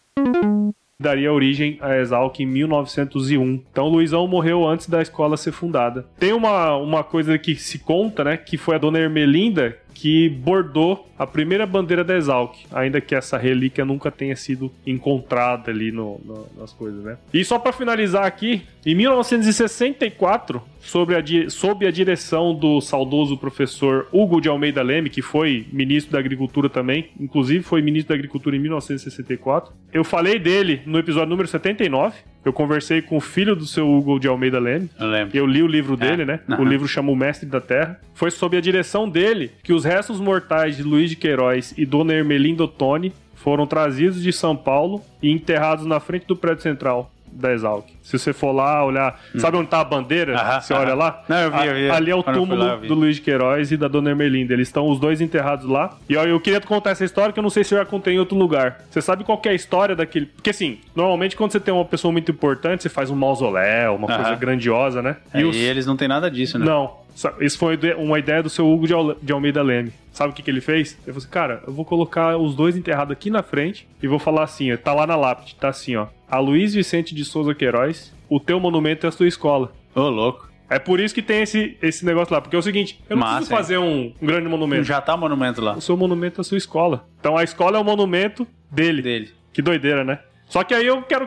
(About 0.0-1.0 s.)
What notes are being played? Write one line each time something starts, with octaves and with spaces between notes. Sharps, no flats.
C#4
B3
F4
G#3